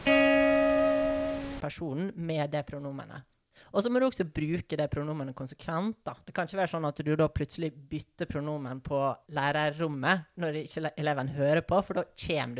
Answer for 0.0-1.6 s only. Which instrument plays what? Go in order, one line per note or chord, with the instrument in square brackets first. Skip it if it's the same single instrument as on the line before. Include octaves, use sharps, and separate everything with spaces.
[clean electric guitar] C#4 [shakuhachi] D#5